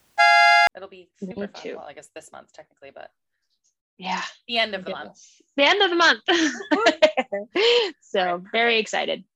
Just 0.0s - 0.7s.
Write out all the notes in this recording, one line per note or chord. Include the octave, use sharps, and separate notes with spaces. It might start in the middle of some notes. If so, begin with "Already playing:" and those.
F5 G#5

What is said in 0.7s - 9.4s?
It'll be super Me fun. too. Well, I guess this month technically, but Yeah. the end of the month. The end of the month. so very excited.